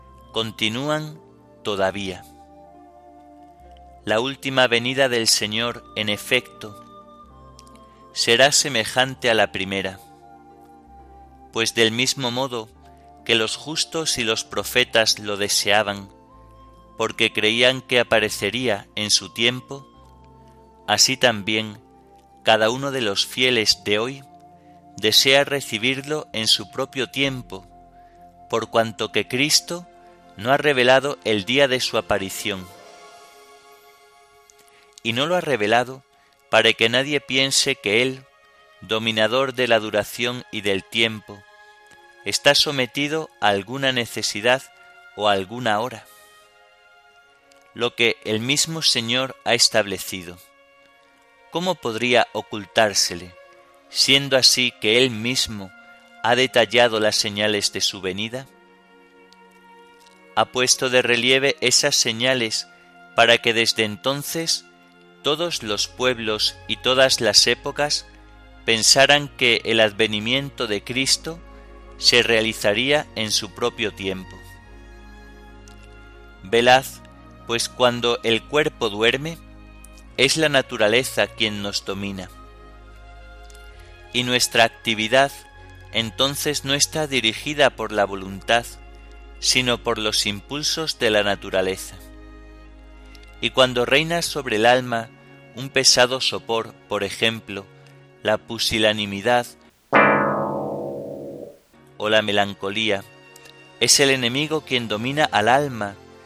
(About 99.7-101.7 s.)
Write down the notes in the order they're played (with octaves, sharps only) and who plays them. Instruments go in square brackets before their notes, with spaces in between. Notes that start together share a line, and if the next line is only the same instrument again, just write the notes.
[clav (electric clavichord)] G1 C#2 A2 G#3 D4 E4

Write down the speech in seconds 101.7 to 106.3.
o la melancolía, es el enemigo quien domina al alma